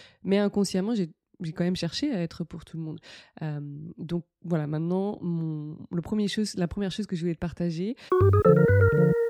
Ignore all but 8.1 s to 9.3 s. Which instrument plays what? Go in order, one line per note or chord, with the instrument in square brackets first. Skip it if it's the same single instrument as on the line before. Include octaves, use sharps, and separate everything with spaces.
[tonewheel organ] F#4
G2 G4
G#4
D3 F3 A4
A#4
G2 B4
A#4
D3
F3